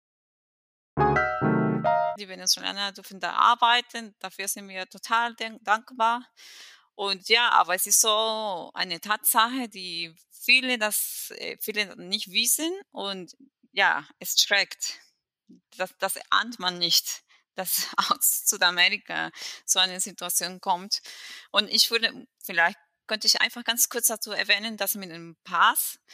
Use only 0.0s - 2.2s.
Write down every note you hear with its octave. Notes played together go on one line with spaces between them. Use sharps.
D2 C#3 F#4 G#4 G#5 D#6
D#5 F#5 E6 F6 G6 B6
C3 D#3 F#3 A3 C4
D#5 F5 A#5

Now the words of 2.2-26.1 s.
Die Venezolaner dürfen da arbeiten. Dafür sind wir total dankbar. Und ja, aber es ist so eine Tatsache, die viele das, äh, viele nicht wissen und ja, es schreckt das, das ahnt man nicht, dass aus Südamerika so eine Situation kommt. Und ich würde vielleicht könnte ich einfach ganz kurz dazu erwähnen, dass mit dem Pass,